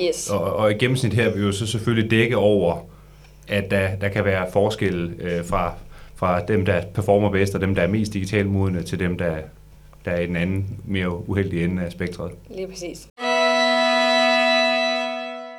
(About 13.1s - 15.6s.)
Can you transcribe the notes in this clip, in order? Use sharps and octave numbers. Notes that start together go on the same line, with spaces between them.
B3 E5